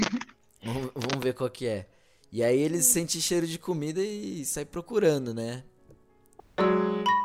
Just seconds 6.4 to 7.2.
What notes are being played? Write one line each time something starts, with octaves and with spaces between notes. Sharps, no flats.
F#3 G#3 D5 E6
B5 C#6 A#6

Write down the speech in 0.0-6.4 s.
vamos, vamos ver qual que é. E aí eles sentem cheiro de comida e saem procurando, né?